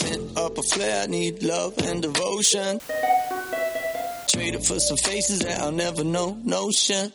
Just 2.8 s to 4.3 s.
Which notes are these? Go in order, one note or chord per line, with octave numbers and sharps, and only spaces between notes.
D#5
F#5
F#4
E5
E5
F5